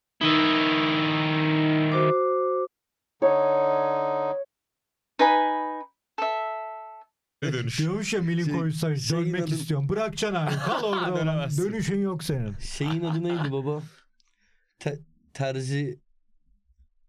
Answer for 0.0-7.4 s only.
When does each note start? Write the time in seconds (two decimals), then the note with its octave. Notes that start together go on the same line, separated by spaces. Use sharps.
0.21 D#3 D#4 E4 E6
1.92 F#4 C5 D6
3.22 D3 D#4 C#5
5.19 D#4 B4 G#5 B5
6.18 A4 E5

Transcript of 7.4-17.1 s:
geri dönüş. Diyormuş ya Milinkovic Şey- Savic dönmek adı- istiyorum. Bırakacaksın abi. Kal orada. Dönüşün yok senin. şeyin adı neydi baba? Te- terzi